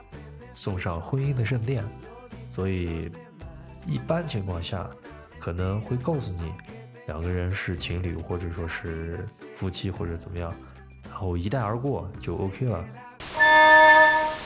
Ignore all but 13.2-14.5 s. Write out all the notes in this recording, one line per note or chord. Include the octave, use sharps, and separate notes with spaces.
D#4 A6